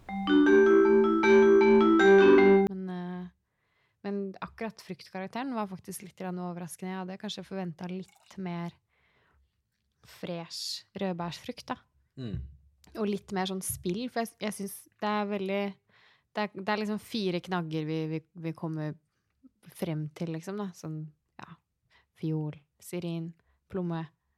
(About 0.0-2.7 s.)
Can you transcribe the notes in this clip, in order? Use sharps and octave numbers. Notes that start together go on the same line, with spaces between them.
G3
D4 F#4
A3 G4
E4
A3
E4
A3 G4
E4
A3
E4
G3 G4
B3 D4 F#4
G3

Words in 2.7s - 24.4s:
Men, eh, men akkurat fruktkarakteren var faktisk litt overraskende. Jeg hadde kanskje forventa litt mer fresh rødbærsfrukt, da. Mm. Og litt mer sånn spill, for jeg, jeg syns det er veldig det er, det er liksom fire knagger vi, vi, vi kommer frem til, liksom, da. Sånn, ja Fiol, syrin, plomme